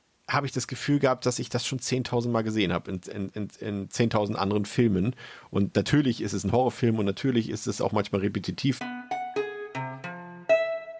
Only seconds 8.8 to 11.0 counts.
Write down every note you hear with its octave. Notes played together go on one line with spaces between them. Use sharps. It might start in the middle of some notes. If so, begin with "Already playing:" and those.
B3
F#5
G#4
C3
F3
E5